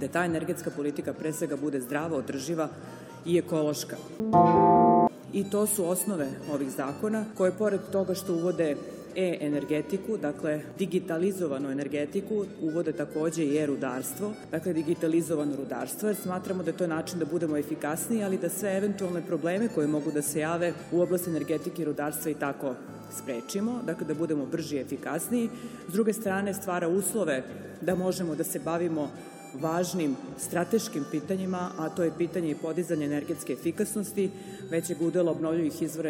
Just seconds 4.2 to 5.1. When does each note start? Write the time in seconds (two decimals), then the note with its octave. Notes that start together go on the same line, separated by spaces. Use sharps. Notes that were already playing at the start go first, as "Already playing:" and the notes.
Already playing: A3
4.33 E3 F3
4.55 G4
4.75 A#3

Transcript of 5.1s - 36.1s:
I to su osnove ovih zakona koje pored toga što uvode e-energetiku, dakle digitalizovanu energetiku, uvode takođe i e-rudarstvo, dakle digitalizovano rudarstvo, jer smatramo da je to način da budemo efikasniji, ali da sve eventualne probleme koje mogu da se jave u oblasti energetike i rudarstva i tako sprečimo, dakle da budemo brži i efikasniji. S druge strane stvara uslove da možemo da se bavimo važnim strateškim pitanjima, a to je pitanje i podizanja energetske efikasnosti, većeg udela obnovljivih izvora